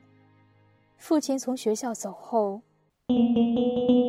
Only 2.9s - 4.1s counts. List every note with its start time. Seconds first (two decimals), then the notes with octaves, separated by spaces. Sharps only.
3.10 B3
3.17 A#3
3.36 A#3
3.56 B3
3.76 B3
3.89 B3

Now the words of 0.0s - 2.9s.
父亲从学校走后，